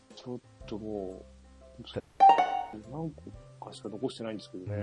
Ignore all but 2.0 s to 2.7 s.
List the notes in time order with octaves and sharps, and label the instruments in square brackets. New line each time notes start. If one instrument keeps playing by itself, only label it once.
[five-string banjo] G5
A#5
F#5